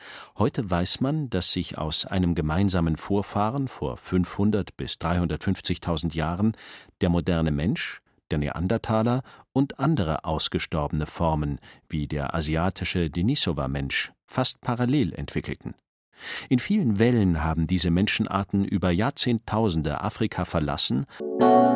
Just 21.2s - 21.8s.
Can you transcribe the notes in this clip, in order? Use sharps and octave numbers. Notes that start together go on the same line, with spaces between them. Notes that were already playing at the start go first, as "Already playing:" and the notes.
Already playing: A3 C#4 F#4
B2 A3 C#4 F#4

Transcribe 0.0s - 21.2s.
Heute weiß man, dass sich aus einem gemeinsamen Vorfahren vor 500 bis 350.000 Jahren der moderne Mensch, der Neandertaler und andere ausgestorbene Formen wie der asiatische Denisova-Mensch fast parallel entwickelten. In vielen Wellen haben diese Menschenarten über Jahrzehntausende Afrika verlassen